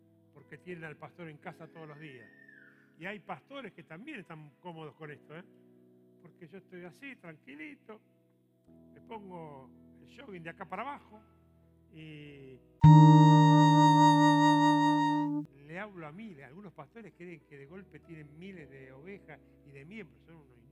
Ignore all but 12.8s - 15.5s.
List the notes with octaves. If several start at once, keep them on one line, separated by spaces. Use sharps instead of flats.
D#3 D4 A#5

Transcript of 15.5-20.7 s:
le hablo a miles. Algunos pastores creen que de golpe tienen miles de ovejas y de miembros, son unos